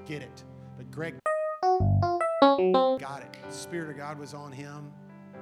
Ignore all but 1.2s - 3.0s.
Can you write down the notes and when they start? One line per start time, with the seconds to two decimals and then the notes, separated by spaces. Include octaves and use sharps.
1.26 D#5
1.63 F#4
1.80 G1
2.02 F4
2.21 E5
2.42 C#4
2.58 F#3
2.74 C4